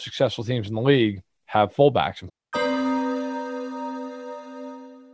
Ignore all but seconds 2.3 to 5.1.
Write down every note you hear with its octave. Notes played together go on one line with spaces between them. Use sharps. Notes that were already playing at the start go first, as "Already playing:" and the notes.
C4 B4 D5 A#5 D#6 G6